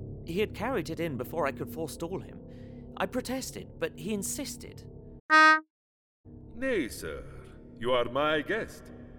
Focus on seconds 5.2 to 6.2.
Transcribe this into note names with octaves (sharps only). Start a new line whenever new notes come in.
D#4